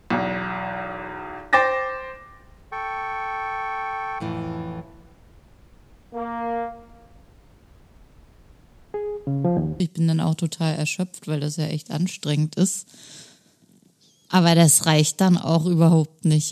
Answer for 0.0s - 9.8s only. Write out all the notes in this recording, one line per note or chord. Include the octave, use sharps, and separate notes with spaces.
B1 E2
C5 G5 D6 A6 A#6
A4 G5 C#6
F2 A2 E3
A#3
G#4
C#3
F3
D#2